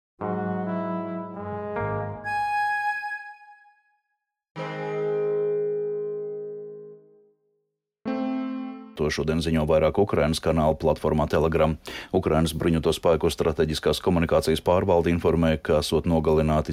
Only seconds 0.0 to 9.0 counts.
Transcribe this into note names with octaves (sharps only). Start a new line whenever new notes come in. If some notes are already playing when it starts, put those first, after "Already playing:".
G#2 F#3 F#4
E4
G2 G#3
G#1 A#3
G#5 G#6
D#3 G#3 C4
A3 C4